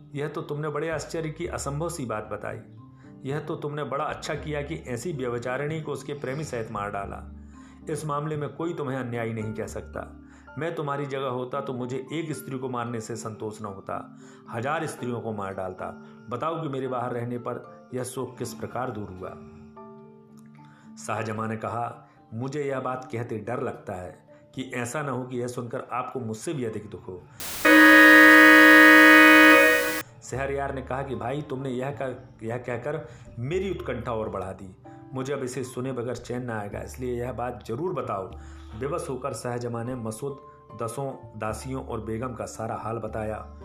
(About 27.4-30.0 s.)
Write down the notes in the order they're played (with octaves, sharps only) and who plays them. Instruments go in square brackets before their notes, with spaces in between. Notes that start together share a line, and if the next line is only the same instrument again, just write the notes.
[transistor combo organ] D#4 B4 C#5 D#5